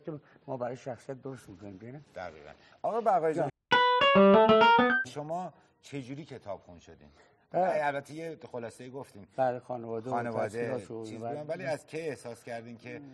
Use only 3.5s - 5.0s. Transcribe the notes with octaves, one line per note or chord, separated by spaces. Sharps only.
B4
C#5
G3
A3
A3
A#4
B3
G6